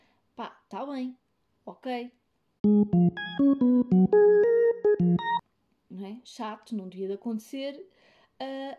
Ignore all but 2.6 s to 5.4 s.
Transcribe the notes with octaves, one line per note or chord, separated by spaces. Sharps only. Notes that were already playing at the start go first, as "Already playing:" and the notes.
G#3
F3
G#5
C#4
B3
F#3
G#4
A#4
G#4
F3
A#5